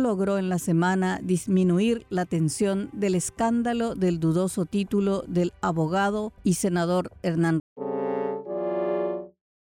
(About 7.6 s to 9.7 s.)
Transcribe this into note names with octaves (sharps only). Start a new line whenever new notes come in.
C#3 G3 C4 A4
E2 F#3 F4 G#4 D5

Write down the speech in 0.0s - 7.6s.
logró en la semana disminuir la tensión del escándalo del dudoso título del abogado y senador Hernán